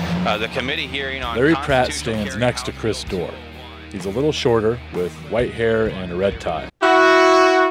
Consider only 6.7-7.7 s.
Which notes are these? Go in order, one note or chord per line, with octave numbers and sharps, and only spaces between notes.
E4 F#4